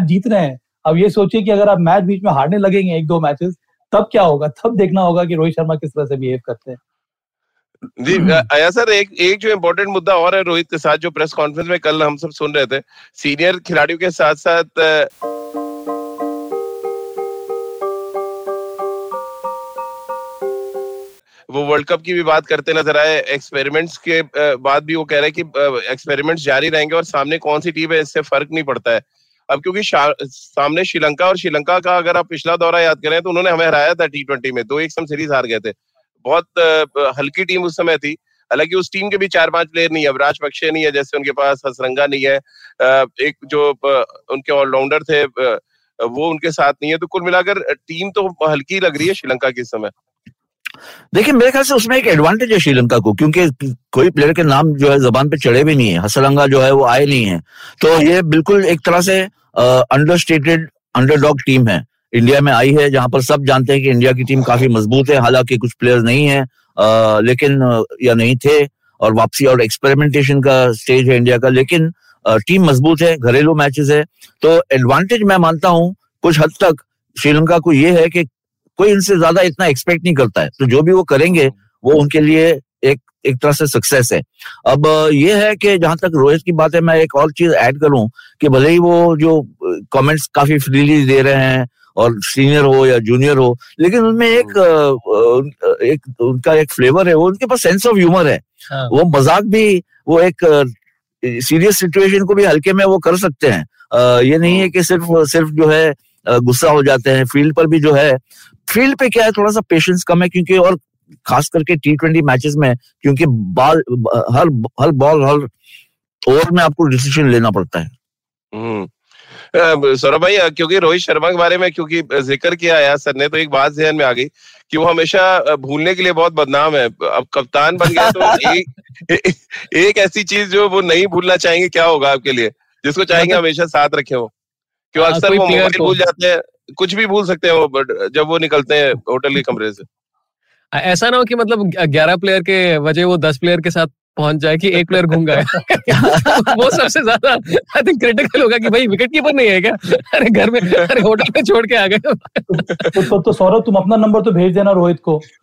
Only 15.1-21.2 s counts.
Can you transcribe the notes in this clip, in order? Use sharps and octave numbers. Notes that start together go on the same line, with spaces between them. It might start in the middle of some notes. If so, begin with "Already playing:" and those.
D4 A#4 D5 F5 C6
D4 A#4 D5 F5 C6
D4 A#4 D5 F5 C6
D4 A#4 D5 F5 C6
G4 A#4 G5
G4 A#4 G5
G4 A#4 G5
G4 A#4 G5
G4 D5 G5 D6
G4 D5 G5 D6
G4 D5 G5 D6
G4 D5 G5 D6
C5 A#5 D6
C5 A#5 D6
C5 A#5 D6
C5 A#5 D6
G4 C5 G5
G4 C5 G5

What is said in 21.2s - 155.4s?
वो वर्ल्ड कप की भी बात करते नज़र आए। एक्सपेरिमेंट्स के बाद भी वो कह रहे हैं कि एक्सपेरिमेंट्स जारी रहेंगे और सामने कौन सी टीम है इससे फ़र्क नहीं पड़ता है। अब क्योंकि सामने श्रीलंका और श्रीलंका का अगर आप पिछला दौरा याद करें तो उन्होंने हमें हराया था टी ट्वेंटी में। दो एक सम सीरीज़ हार गए थे। बहुत हल्की टीम उस समय थी। हालाँकि उस टीम के भी चार पाँच प्लेयर नहीं है। राज पक्षे नहीं है, जैसे उनके पास हसरंगा नहीं है। एक जो उनके ऑलराउंडर थे वो उनके साथ नहीं है। तो कुल मिलाकर टीम तो हल्की लग रही है श्रीलंका के समय। देखिए, मेरे ख्याल से उसमें एक एडवांटेज है श्रीलंका को, क्योंकि कोई प्लेयर के नाम जो है, जबान पे चढ़े भी नहीं है। हसरंगा जो है, वो आए नहीं है। तो ये बिल्कुल एक तरह से अंडरस्टेटेड अंडरडॉग टीम है। इंडिया में आई है जहाँ पर सब जानते हैं कि इंडिया की टीम काफ़ी मज़बूत है हालाँकि कुछ प्लेयर नहीं है आ, लेकिन या नहीं थे और वापसी और एक्सपेरिमेंटेशन का स्टेज है इंडिया का लेकिन आ, टीम मज़बूत है घरेलू मैचेस है। तो एडवांटेज मैं मानता हूँ कुछ हद तक श्रीलंका को ये है कि कोई इनसे ज़्यादा इतना एक्सपेक्ट नहीं करता है। तो जो भी वो करेंगे वो उनके लिए एक एक तरह से सक्सेस है। अब ये है कि जहाँ तक रोहित की बात है मैं एक और चीज़ ऐड करूँ कि भले ही वो जो कमेंट्स काफ़ी फ्रीली दे रहे हैं और सीनियर हो या जूनियर हो लेकिन उनमें एक एक उनका एक फ्लेवर है वो उनके पास सेंस ऑफ़ ह्यूमर है। हाँ। वो मज़ाक भी वो एक सीरियस सिचुएशन को भी हल्के में वो कर सकते हैं। ये नहीं है कि सिर्फ़ सिर्फ़ जो है गुस्सा हो जाते हैं फ़ील्ड पर भी जो है फ़ील्ड पे क्या है थोड़ा सा पेशेंस कम है क्योंकि और खास करके टी ट्वेंटी मैचेस में क्योंकि बॉल हर हर बॉल हर ओवर में आपको डिसीज़न लेना पड़ता है। हम्म। सौरभ भाई क्योंकि रोहित शर्मा के बारे में क्योंकि ज़िक्र किया आया सर ने तो एक बात जहन में आ गई कि वो हमेशा भूलने के लिए बहुत बदनाम है। अब कप्तान बन गया तो एक एक ऐसी चीज़ जो वो नहीं भूलना चाहेंगे क्या होगा आपके लिए? जिसको चाहेंगे मतलब हमेशा साथ रखे वो। क्यों हाँ, अक्सर वो मोबाइल भूल जाते हैं कुछ भी भूल सकते हैं वो जब वो निकलते हैं होटल के कमरे से। ऐसा ना हो कि मतलब ग्यारह प्लेयर के वजह वो दस प्लेयर के साथ पहुँच जाए कि एक प्लेयर घूम गया। वो सबसे ज़्यादा आई थिंक क्रिटिकल होगा कि भाई विकेट कीपर नहीं है क्या? अरे घर में अरे होटल में छोड़ के आ गए। तो, तो, तो सौरभ तुम अपना नंबर तो भेज देना रोहित को।